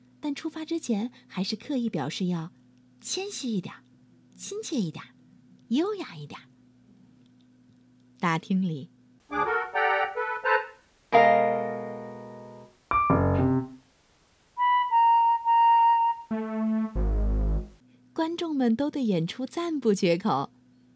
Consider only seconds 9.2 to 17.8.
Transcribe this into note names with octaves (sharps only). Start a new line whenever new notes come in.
D2 D4 G#4 D6
F#4 A4 A#4
G4 A4 D5 F#5 G5 A#5
A4 B4
A4 B4 C5 A5 A#5
B2 G#3 A4 A#4 D#5 F5
D6
F#1
C3
B5
A#5
A#5
A3
G#1